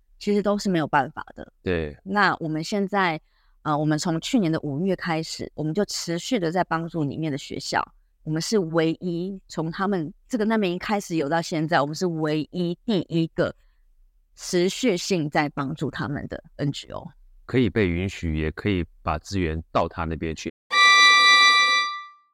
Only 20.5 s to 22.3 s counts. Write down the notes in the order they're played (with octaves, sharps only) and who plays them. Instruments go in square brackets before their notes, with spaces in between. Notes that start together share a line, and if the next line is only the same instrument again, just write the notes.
[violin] D6 B6